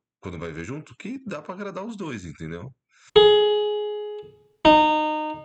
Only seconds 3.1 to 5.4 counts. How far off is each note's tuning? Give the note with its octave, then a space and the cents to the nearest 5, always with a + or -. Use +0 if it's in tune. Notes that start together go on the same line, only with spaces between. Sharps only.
G#4 +15
D#4 -25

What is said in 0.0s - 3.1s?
quando vai ver junto, que dá pra agradar os dois, entendeu?